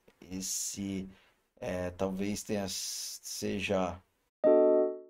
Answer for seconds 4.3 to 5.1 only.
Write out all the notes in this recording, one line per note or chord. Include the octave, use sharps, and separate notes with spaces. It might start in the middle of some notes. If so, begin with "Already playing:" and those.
B3 D4 F#4 A4 D#5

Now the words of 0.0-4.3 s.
Esse é, talvez tenha, seja